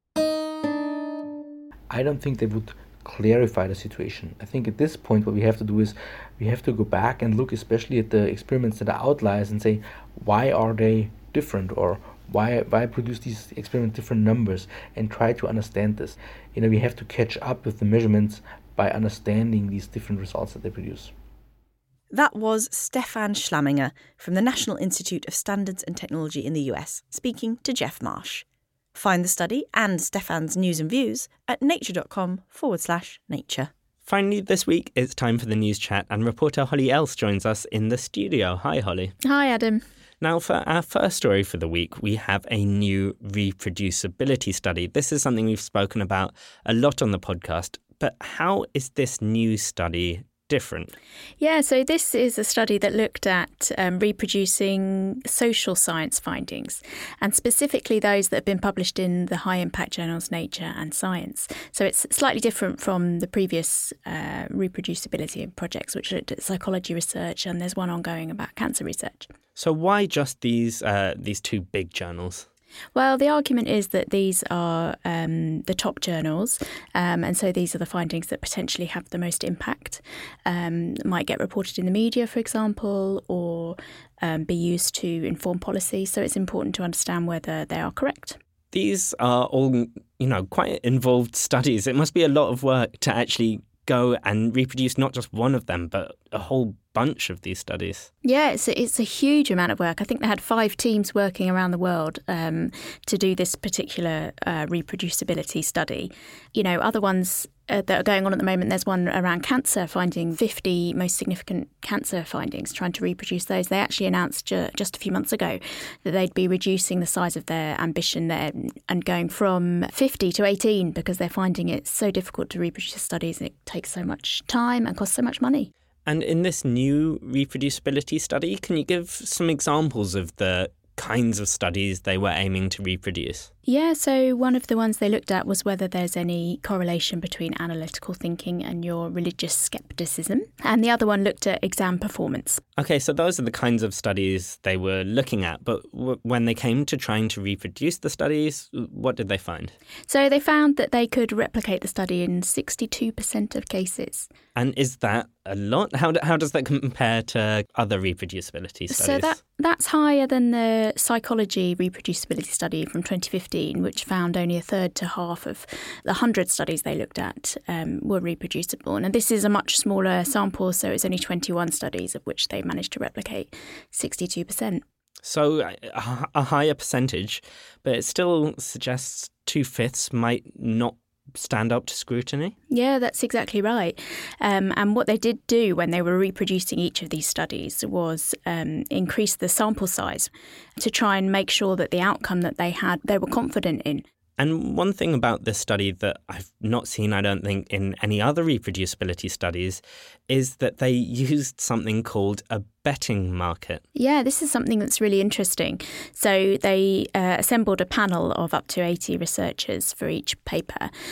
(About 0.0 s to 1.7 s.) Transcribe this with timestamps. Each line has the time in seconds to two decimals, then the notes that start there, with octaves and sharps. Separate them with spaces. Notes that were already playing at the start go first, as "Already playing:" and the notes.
0.16 D#4
0.64 D4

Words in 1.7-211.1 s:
I don't think they would clarify the situation. I think at this point, what we have to do is we have to go back and look, especially at the experiments that are outliers, and say why are they different or why why produce these experiments different numbers and try to understand this. You know, we have to catch up with the measurements by understanding these different results that they produce. That was Stefan Schlamminger from the National Institute of Standards and Technology in the US, speaking to Geoff Marsh. Find the study and Stefan's news and views at nature.com forward slash nature. Finally, this week it's time for the news chat, and reporter Holly Else joins us in the studio. Hi, Holly. Hi, Adam. Now, for our first story for the week, we have a new reproducibility study. This is something we've spoken about a lot on the podcast, but how is this new study different? Yeah, so this is a study that looked at um, reproducing social science findings, and specifically those that have been published in the high impact journals Nature and Science. So it's slightly different from the previous uh, reproducibility projects, which looked at psychology research, and there's one ongoing about cancer research. So why just these uh, these two big journals? Well, the argument is that these are um, the top journals, um, and so these are the findings that potentially have the most impact. Um, might get reported in the media, for example, or um, be used to inform policy. So it's important to understand whether they are correct. These are all, you know, quite involved studies. It must be a lot of work to actually go and reproduce not just one of them, but a whole bunch of these studies. Yeah, it's a, it's a huge amount of work. I think they had five teams working around the world um, to do this particular uh, reproducibility study. You know, other ones uh, that are going on at the moment. There's one around cancer, finding 50 most significant cancer findings, trying to reproduce those. They actually announced ju- just a few months ago that they'd be reducing the size of their ambition there and going from 50 to 18 because they're finding it so difficult to reproduce studies. And it takes so much time and costs so much money. And in this new reproducibility study, can you give some examples of the kinds of studies they were aiming to reproduce? Yeah, so one of the ones they looked at was whether there's any correlation between analytical thinking and your religious skepticism. And the other one looked at exam performance. Okay, so those are the kinds of studies they were looking at. But w- when they came to trying to reproduce the studies, what did they find? So they found that they could replicate the study in 62% of cases. And is that a lot? How, do, how does that compare to other reproducibility studies? So that, that's higher than the psychology reproducibility study from 2015 which found only a third to half of the 100 studies they looked at um, were reproducible. And this is a much smaller sample, so it's only 21 studies of which they managed to replicate 62%. So a higher percentage, but it still suggests two fifths might not stand up to scrutiny? Yeah, that's exactly right. Um, and what they did do when they were reproducing each of these studies was um, increase the sample size to try and make sure that the outcome that they had, they were confident in. And one thing about this study that I've not seen, I don't think, in any other reproducibility studies is that they used something called a betting market. Yeah, this is something that's really interesting. So they uh, assembled a panel of up to 80 researchers for each paper